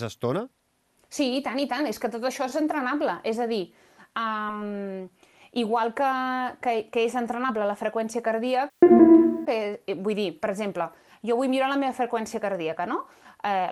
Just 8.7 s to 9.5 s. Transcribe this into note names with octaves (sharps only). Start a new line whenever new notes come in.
F4
A#3
E4